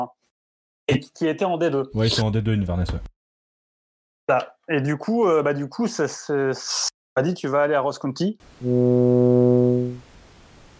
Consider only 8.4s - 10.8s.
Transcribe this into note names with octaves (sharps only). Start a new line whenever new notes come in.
B2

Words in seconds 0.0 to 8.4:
Hein, et qui était en D2. Ouais, ils sont en D2, Inverness, ouais. Et du coup, bah, du coup, c'est dit tu vas aller à Ross County.